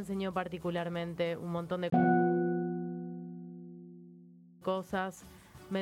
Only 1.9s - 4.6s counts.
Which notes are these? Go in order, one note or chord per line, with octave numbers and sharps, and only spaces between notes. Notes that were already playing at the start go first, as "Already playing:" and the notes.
F3 B3 F#5